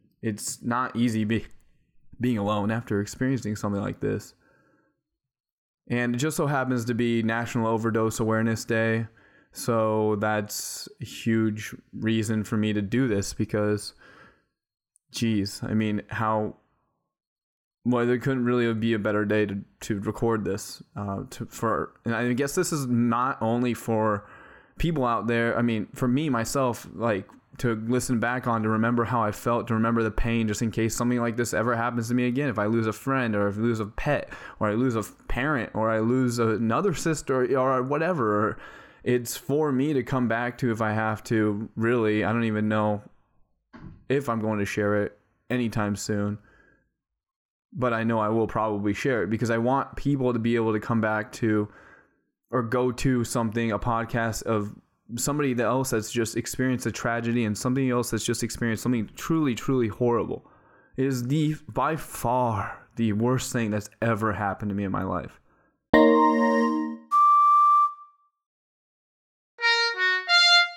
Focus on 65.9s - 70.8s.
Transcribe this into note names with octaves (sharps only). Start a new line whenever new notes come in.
A#3 D#4 C#5 A#5 C6 A#6
D6
A#4
F#4
F5